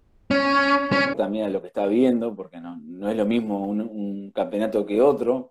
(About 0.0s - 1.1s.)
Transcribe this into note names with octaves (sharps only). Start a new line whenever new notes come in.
C#4
C#4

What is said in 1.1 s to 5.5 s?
también a lo que está viendo, porque no, es lo mismo un, campeonato que otro.